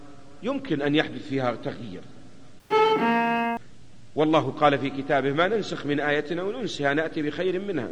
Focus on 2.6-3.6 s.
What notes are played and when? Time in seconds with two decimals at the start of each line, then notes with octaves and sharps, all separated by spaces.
2.71 A4
3.00 A#3